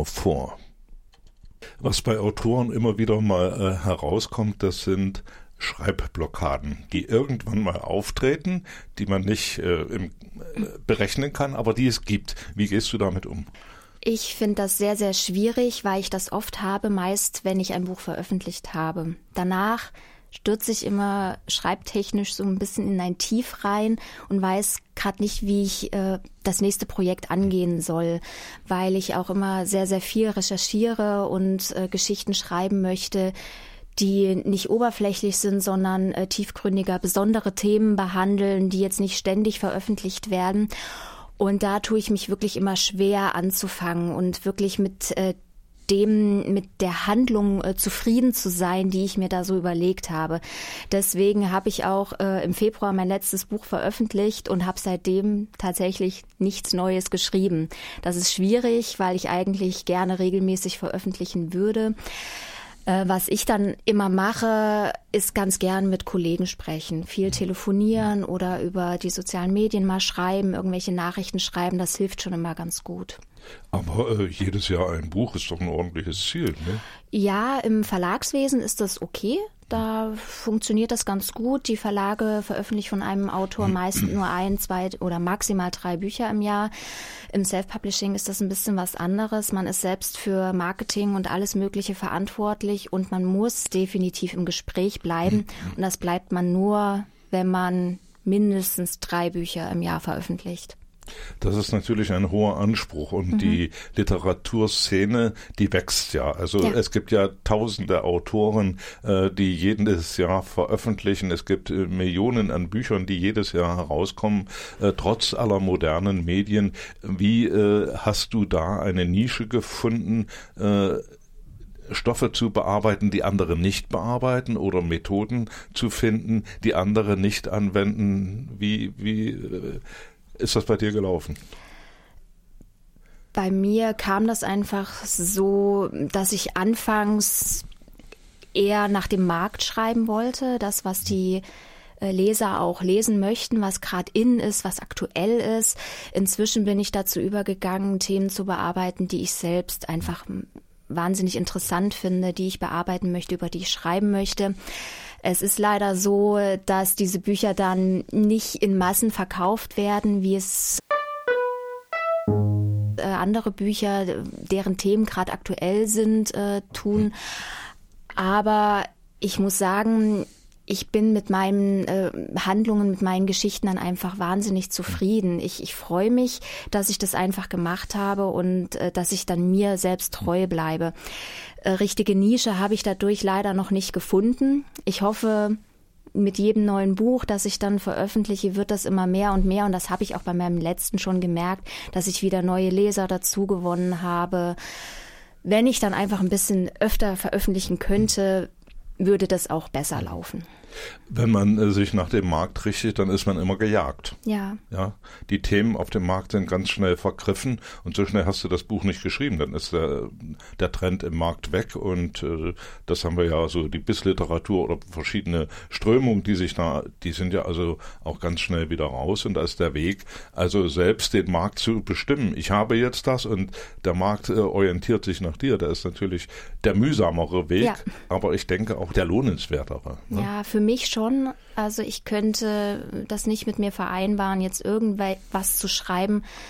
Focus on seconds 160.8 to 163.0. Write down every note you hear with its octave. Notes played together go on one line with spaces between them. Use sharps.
D5
B4
E5
G#2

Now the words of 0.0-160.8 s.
vor. Was bei Autoren immer wieder mal äh, herauskommt, das sind Schreibblockaden, die irgendwann mal auftreten, die man nicht äh, im, äh, berechnen kann, aber die es gibt. Wie gehst du damit um? Ich finde das sehr, sehr schwierig, weil ich das oft habe, meist wenn ich ein Buch veröffentlicht habe. Danach stürze ich immer schreibtechnisch so ein bisschen in ein Tief rein und weiß gerade nicht, wie ich äh, das nächste Projekt angehen soll, weil ich auch immer sehr, sehr viel recherchiere und äh, Geschichten schreiben möchte, die nicht oberflächlich sind, sondern äh, tiefgründiger, besondere Themen behandeln, die jetzt nicht ständig veröffentlicht werden. Und da tue ich mich wirklich immer schwer anzufangen und wirklich mit äh, dem mit der Handlung äh, zufrieden zu sein, die ich mir da so überlegt habe. Deswegen habe ich auch äh, im Februar mein letztes Buch veröffentlicht und habe seitdem tatsächlich nichts Neues geschrieben. Das ist schwierig, weil ich eigentlich gerne regelmäßig veröffentlichen würde. Äh, was ich dann immer mache, ist ganz gern mit Kollegen sprechen, viel telefonieren oder über die sozialen Medien mal schreiben, irgendwelche Nachrichten schreiben. Das hilft schon immer ganz gut. Aber äh, jedes Jahr ein Buch ist doch ein ordentliches Ziel, ne? Ja, im Verlagswesen ist das okay. Da funktioniert das ganz gut. Die Verlage veröffentlichen von einem Autor meist nur ein, zwei oder maximal drei Bücher im Jahr. Im Self-Publishing ist das ein bisschen was anderes. Man ist selbst für Marketing und alles Mögliche verantwortlich und man muss definitiv im Gespräch bleiben. Und das bleibt man nur, wenn man mindestens drei Bücher im Jahr veröffentlicht. Das ist natürlich ein hoher Anspruch und mhm. die Literaturszene, die wächst ja. Also ja. es gibt ja tausende Autoren, äh, die jedes Jahr veröffentlichen. Es gibt äh, Millionen an Büchern, die jedes Jahr herauskommen, äh, trotz aller modernen Medien. Wie äh, hast du da eine Nische gefunden? Äh, Stoffe zu bearbeiten, die andere nicht bearbeiten oder Methoden zu finden, die andere nicht anwenden. Wie, wie äh, ist das bei dir gelaufen? Bei mir kam das einfach so, dass ich anfangs eher nach dem Markt schreiben wollte, das, was die äh, Leser auch lesen möchten, was gerade in ist, was aktuell ist. Inzwischen bin ich dazu übergegangen, Themen zu bearbeiten, die ich selbst einfach wahnsinnig interessant finde, die ich bearbeiten möchte, über die ich schreiben möchte. Es ist leider so, dass diese Bücher dann nicht in Massen verkauft werden, wie es